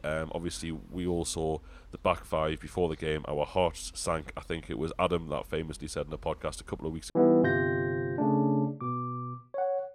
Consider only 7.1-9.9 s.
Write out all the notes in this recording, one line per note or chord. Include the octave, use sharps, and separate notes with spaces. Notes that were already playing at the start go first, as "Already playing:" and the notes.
E3 G3 B3 D#4 E4
G1 C3 F4 G6 A#6
C#3 A3 D4
B2 D6
C#5 F#5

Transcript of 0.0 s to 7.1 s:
Um, obviously, we all saw the back five before the game. Our hearts sank. I think it was Adam that famously said in a podcast a couple of weeks